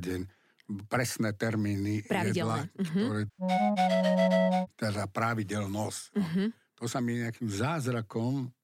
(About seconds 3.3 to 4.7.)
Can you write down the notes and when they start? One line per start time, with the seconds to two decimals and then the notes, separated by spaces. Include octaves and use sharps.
3.41 F#3
3.49 F#5
3.58 G#3
3.76 F#3 F#5
3.89 E5
4.03 D#5
4.17 E5
4.30 E5
4.51 F#5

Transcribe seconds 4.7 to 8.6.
teda pravidelnosť. Uh-huh. To sa mi nejakým zázrakom